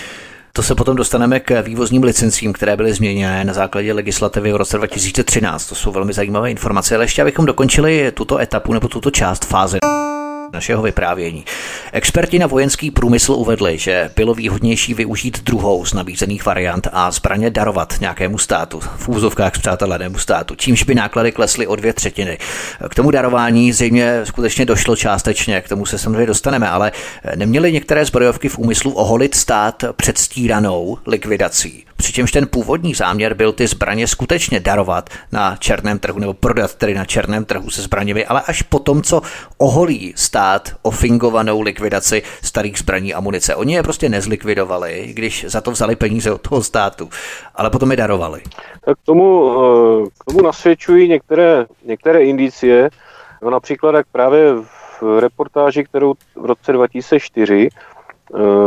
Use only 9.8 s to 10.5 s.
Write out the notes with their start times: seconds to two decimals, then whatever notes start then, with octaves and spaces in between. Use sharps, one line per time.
9.82 D4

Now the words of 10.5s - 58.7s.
našeho vyprávění. Experti na vojenský průmysl uvedli, že bylo výhodnější využít druhou z nabízených variant a zbraně darovat nějakému státu, v úzovkách přátelenému státu, čímž by náklady klesly o dvě třetiny. K tomu darování zřejmě skutečně došlo částečně, k tomu se samozřejmě dostaneme, ale neměly některé zbrojovky v úmyslu oholit stát předstíranou likvidací. Přičemž ten původní záměr byl ty zbraně skutečně darovat na černém trhu nebo prodat tedy na černém trhu se zbraněmi, ale až po tom, co oholí stát o fingovanou likvidaci starých zbraní a munice. Oni je prostě nezlikvidovali, když za to vzali peníze od toho státu, ale potom je darovali. Tak tomu, eh, k tomu nasvědčují některé, některé indicie, no například jak právě v reportáži, kterou v roce 2004 Eh,